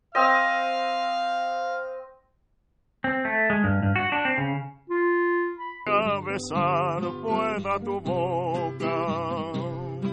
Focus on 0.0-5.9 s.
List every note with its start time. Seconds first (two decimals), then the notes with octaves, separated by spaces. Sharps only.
0.15 C4 D#5 F5
3.04 C4
3.25 A3
3.50 G#3
3.64 G2
3.83 G2
3.96 F#4
4.12 D4
4.25 C4
4.38 C#3
4.90 F4
5.59 B5